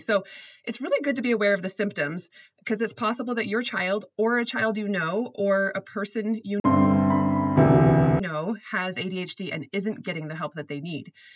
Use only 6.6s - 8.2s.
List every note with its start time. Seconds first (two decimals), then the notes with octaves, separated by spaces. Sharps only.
6.64 G2 D3 A3 C4 C6
7.10 B5
7.56 E1 D2 C3 E3